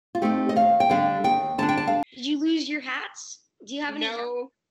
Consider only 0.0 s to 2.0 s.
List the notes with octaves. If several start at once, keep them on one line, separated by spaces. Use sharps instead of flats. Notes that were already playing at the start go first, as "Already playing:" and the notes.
F4
A3 C4 D#4 G4
D#5
D#2 F5
G5
D3 G3 D4 F5
D#2 G5
D3 G3 D4 A5
G5
A5
F5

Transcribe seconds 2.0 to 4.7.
Did you lose your hats? Do you have any? No,